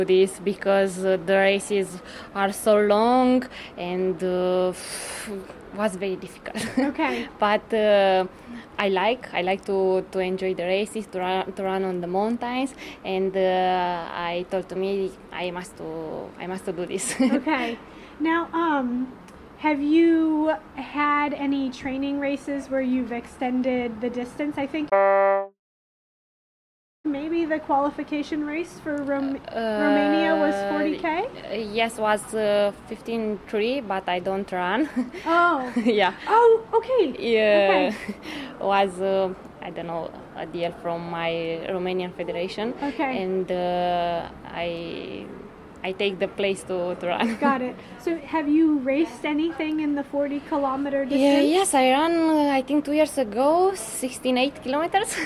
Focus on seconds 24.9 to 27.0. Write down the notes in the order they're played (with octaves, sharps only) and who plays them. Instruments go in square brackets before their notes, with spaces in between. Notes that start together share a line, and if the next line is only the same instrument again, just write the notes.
[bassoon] G3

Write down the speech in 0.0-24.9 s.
this because uh, the races are so long and uh, was very difficult. Okay. but uh, I like I like to, to enjoy the races to run, to run on the mountains and uh, I told to me I must to I must to do this. Okay. Now, um, have you had any training races where you've extended the distance? I think